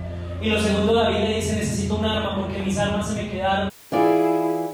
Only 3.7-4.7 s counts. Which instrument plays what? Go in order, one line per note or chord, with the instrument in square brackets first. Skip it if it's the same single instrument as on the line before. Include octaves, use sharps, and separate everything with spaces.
[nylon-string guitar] E3 F4 D5 [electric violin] E4 G#4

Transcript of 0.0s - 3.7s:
Y lo segundo, David le dice, necesito un arma porque mis armas se me quedaron